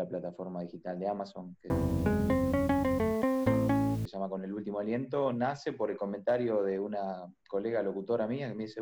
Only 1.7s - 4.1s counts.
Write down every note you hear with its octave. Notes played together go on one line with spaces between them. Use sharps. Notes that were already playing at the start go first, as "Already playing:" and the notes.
Already playing: F#1 E2 C3 E3
G#3
C4
C#4
C#4
C4
A3
C4
A1 A2 C4
C#4